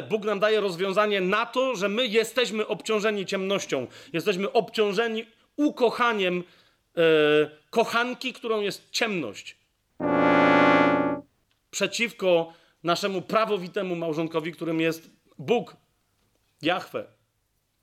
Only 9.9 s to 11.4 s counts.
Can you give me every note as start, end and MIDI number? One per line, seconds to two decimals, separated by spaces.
10.01 11.15 41
10.01 11.15 47
10.01 11.15 61
10.01 11.15 62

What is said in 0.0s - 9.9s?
Bóg nam daje rozwiązanie na to, że my jesteśmy obciążeni ciemnością. Jesteśmy obciążeni ukochaniem yy, kochanki, którą jest ciemność